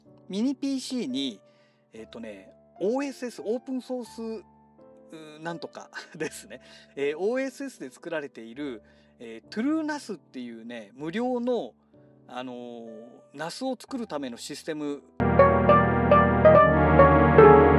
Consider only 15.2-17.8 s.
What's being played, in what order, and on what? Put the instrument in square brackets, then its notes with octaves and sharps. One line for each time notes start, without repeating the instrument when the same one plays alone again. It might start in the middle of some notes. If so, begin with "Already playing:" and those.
Already playing: [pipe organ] E2 B2 G3 A#3
[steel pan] C#5
D5
D5
D#5
[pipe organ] D#2 D3 F#3 A#3 C#4 [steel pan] D5
[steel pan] C#5
A4
G#4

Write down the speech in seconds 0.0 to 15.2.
ミニ PC に えっ、ー、とね OSS オープンソースなんとか ですね、えー、OSS で作られている、えー、トゥルーナスっていうね無料のあのー、ナスを作るためのシステム